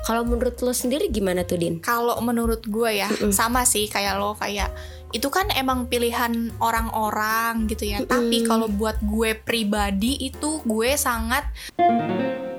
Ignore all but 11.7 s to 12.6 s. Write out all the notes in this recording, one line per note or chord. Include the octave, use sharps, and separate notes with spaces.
F4
A#3
D#3
F#3
C4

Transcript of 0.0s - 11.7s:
Kalau menurut lo sendiri gimana tuh din? Kalau menurut gue ya, sama sih kayak lo kayak itu kan emang pilihan orang-orang gitu ya. Tapi kalau buat gue pribadi itu gue sangat